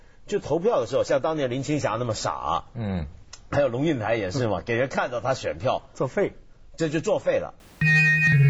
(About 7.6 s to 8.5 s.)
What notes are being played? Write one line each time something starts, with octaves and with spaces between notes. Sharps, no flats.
D#3
C#3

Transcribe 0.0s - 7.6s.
就投票的时候，像当年林青霞那么傻、啊嗯，还有龙应台也是嘛，给人看到他选票，作废。这就作废了。